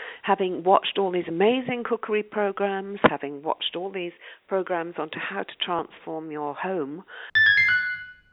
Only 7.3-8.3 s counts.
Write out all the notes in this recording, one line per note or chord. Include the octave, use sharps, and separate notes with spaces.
A6
G#6
C7
F#6